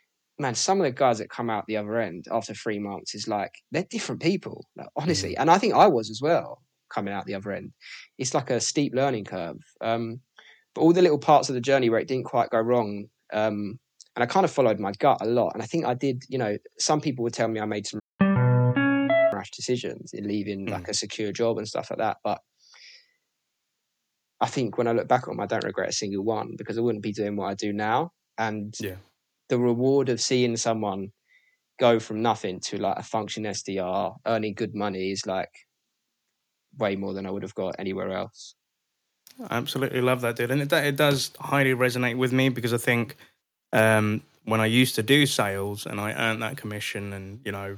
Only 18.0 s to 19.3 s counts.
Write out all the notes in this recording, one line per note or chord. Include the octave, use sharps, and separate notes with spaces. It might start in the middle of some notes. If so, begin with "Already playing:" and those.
G3
B2
C#4
E5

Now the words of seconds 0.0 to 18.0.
man, some of the guys that come out the other end after three months is like they're different people, like, honestly. Mm. And I think I was as well coming out the other end. It's like a steep learning curve. Um, but all the little parts of the journey where it didn't quite go wrong, um, and I kind of followed my gut a lot. And I think I did, you know, some people would tell me I made some